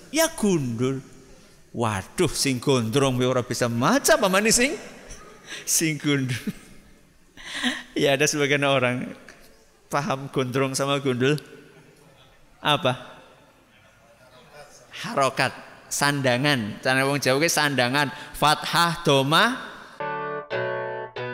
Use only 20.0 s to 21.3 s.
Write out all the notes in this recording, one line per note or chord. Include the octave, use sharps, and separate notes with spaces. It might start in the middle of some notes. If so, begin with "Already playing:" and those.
Already playing: D3 F#3 A3 D4
B2 F#3 A3
B2 B3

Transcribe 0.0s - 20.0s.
Ya gundul. Waduh sing gondrong gue orang bisa maca apa manis sing? Sing gundul. ya ada sebagian orang paham gondrong sama gundul. Apa? Harokat, sandangan. Cara wong Jawa sandangan, fathah, domah,